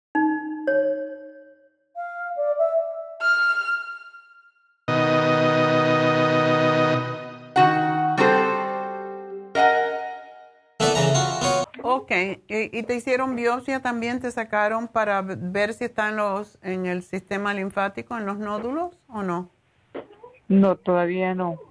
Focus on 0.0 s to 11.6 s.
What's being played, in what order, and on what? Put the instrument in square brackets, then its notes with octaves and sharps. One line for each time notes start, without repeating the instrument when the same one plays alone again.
[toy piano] D#4
C#5
[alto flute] F5
D5
E5
[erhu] F6
[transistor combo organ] B2 D#3 D#5
[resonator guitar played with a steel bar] D#3 F#4 F#5
G3 C4 F#4 G4 A4 C5
A#4 D#5 F5 F#5 G#5
[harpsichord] A3 B3 E4 B4 D5
C#3 E3 A#5
F4 F#4
B3 F4 C#5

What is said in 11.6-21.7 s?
Ok, ¿Y, te hicieron biopsia también? ¿Te sacaron para ver si están los en el sistema linfático, en los nódulos o no? No, todavía no.